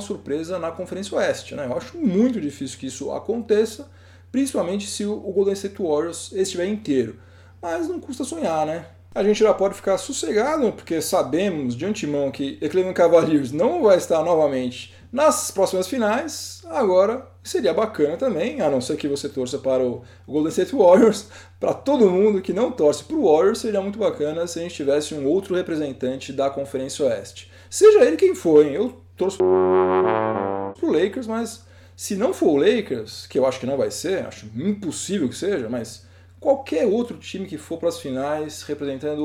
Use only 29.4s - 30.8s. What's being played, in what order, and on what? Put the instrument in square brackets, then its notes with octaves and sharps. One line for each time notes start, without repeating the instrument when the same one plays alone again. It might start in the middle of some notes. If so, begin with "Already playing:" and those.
Already playing: [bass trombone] F#2 [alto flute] F#4
[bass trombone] A2
G2